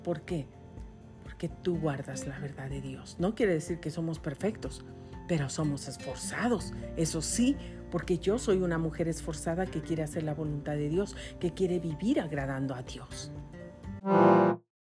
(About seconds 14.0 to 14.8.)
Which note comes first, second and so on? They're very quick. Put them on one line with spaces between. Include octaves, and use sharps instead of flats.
G3 F3 E3 A#2